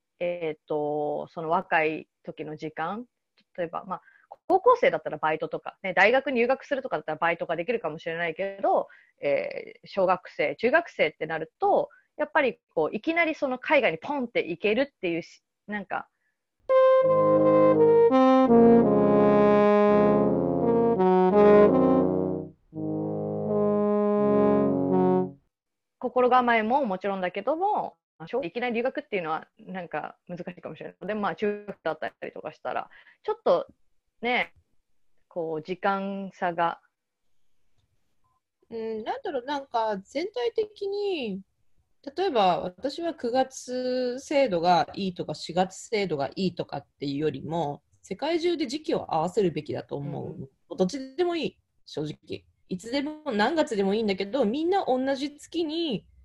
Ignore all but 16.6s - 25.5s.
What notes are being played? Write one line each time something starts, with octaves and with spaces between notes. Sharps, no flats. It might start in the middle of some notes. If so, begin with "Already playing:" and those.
C5
G#2 D#3 C5
C5
A#4
C4
F2 C#3 A#3
G#3
F2 C#3
A#3
F#3
F#2 D#3 G#3
C4
G#2 D#3
G#3
F#2 C#3
F#3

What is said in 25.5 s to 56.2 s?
心構えももちろんだけども、いきなり留学っていうのはなんか難しいかもしれない。でまあ中学だったりとかしたら、ちょっとね、こう時間差が、うん、なんだろう、なんか全体的に、例えば私は9月制度がいいとか4月制度がいいとかっていうよりも、世界中で時期を合わせるべきだと思 う。どっちでもいい、正直。いつでも何月でもいいんだけど、みんな同じ月に